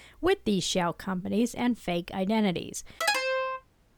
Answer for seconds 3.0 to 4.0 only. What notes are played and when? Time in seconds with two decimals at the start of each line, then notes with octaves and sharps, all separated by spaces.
3.01 E5
3.07 G#5
3.14 C5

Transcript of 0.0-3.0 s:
with these shell companies and fake identities,